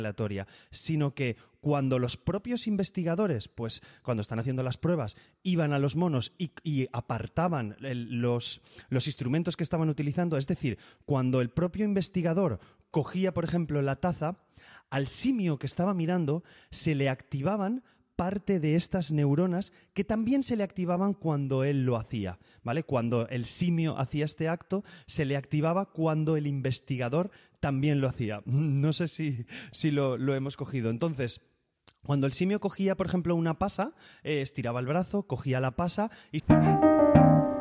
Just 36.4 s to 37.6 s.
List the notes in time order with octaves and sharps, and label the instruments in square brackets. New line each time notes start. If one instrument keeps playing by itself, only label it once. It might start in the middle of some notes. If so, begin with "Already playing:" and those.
[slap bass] D#3 A#3 D4 [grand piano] D#4
[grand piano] G4
D#4
D4
[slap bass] D#3 A#3 D4 [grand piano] C4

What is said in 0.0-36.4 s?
aleatoria, sino que cuando los propios investigadores, pues cuando están haciendo las pruebas, iban a los monos y, apartaban los, los instrumentos que estaban utilizando, es decir, cuando el propio investigador cogía, por ejemplo, la taza, al simio que estaba mirando se le activaban parte de estas neuronas que también se le activaban cuando él lo hacía, ¿vale? Cuando el simio hacía este acto, se le activaba cuando el investigador también lo hacía. No sé si, si lo, lo hemos cogido. Entonces, cuando el simio cogía, por ejemplo, una pasa, eh, estiraba el brazo, cogía la pasa y